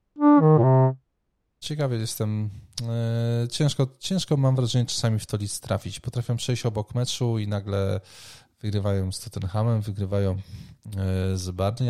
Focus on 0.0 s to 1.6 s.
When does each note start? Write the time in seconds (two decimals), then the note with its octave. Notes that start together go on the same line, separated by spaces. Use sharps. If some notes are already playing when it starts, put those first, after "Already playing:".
0.19 D4
0.40 D#3
0.58 A#2
0.63 C3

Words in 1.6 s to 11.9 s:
ciekawy jestem. E, ciężko, ciężko mam wrażenie czasami w to list trafić. Potrafią przejść obok meczu i nagle wygrywają z Tottenhamem, wygrywają e, z Barney,